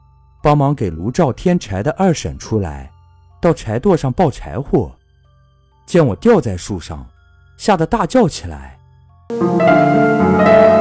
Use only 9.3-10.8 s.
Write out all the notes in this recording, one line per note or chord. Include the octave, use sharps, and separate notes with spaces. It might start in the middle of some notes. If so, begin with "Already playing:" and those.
Already playing: A#3
F3
E5
D3 F5
A3
F#2
D#5
A3 E5